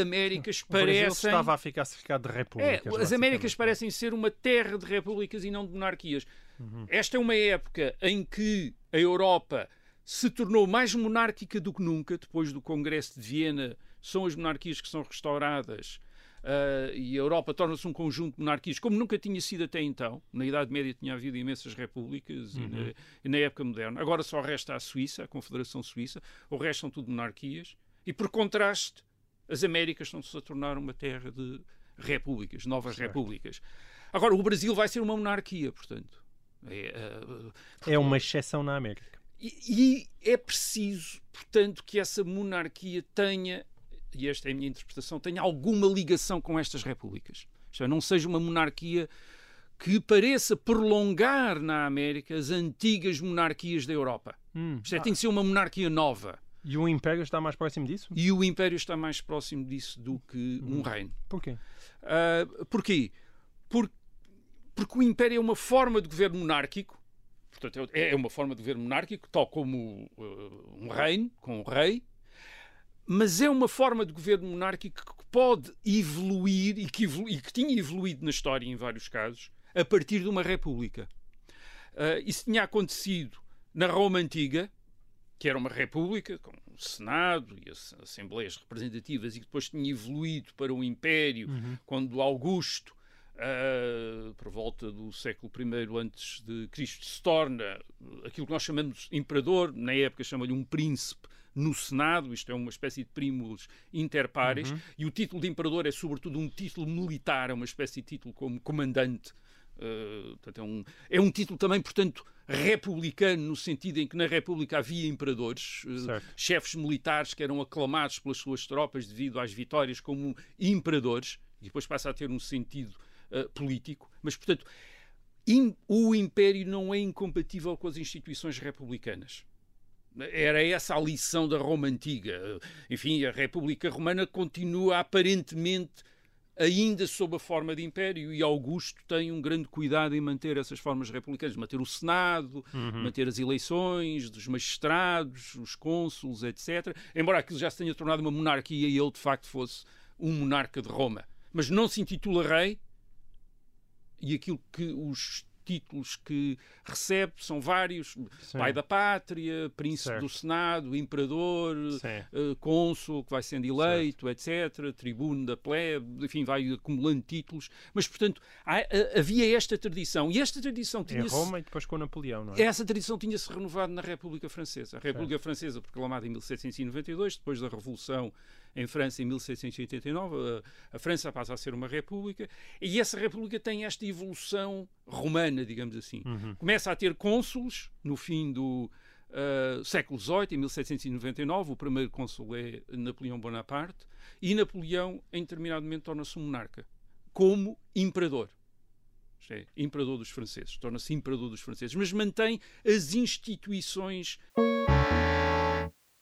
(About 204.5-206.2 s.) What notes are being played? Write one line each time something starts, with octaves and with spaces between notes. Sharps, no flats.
A#3 C#5
C#2 D3 A3 C#4
E2